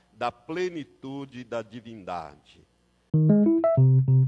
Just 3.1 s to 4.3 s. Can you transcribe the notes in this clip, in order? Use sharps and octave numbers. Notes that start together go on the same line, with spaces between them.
D#3
G#3
E4
E5
C3
C3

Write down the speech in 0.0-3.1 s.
da plenitude da divindade.